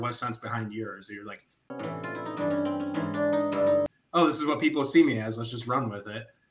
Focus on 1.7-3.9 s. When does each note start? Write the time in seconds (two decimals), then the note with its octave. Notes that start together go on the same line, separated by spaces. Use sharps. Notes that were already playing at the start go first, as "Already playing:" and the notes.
Already playing: C3 B3 C#4
1.79 A2 E3
2.03 F4
2.15 E4
2.25 D#4
2.37 G2 E3 D4
2.50 C#4
2.65 C4
2.80 C#4
2.94 G#2 E3 C#4
3.14 D4
3.33 D#4
3.52 G2 D3 E4
3.66 D#4